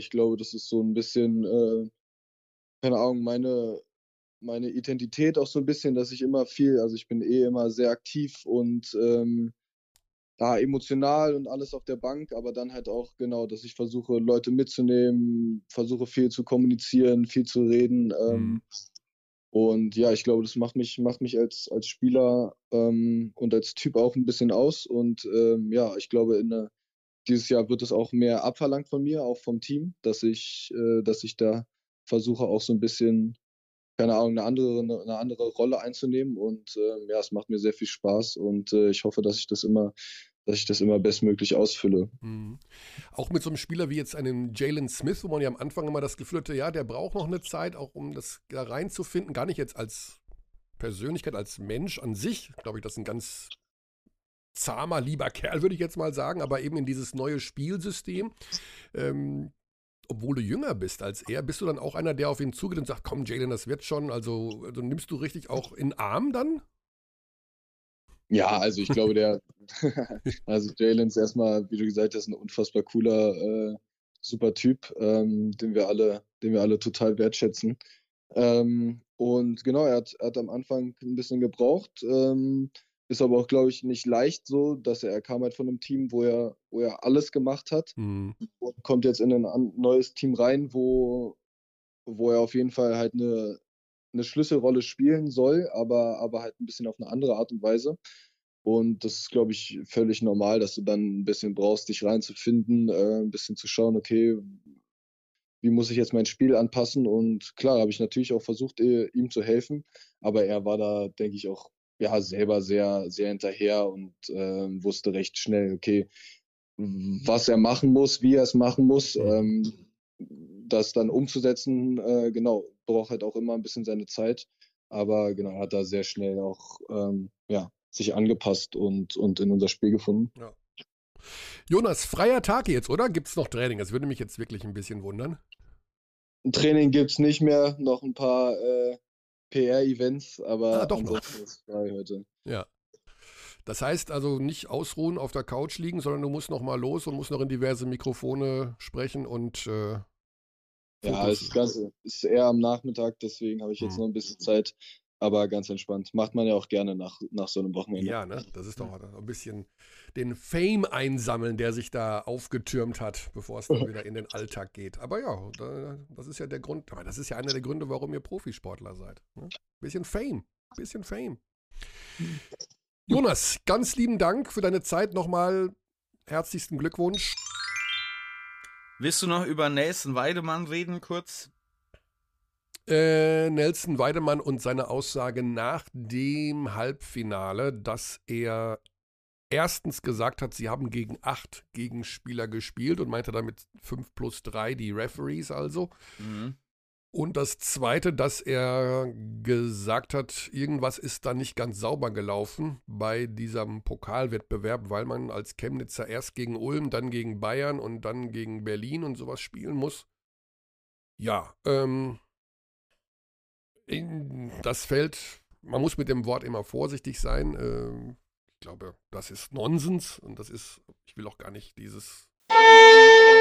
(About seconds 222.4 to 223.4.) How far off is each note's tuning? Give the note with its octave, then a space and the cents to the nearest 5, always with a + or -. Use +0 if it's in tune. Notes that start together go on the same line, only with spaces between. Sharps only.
A4 +35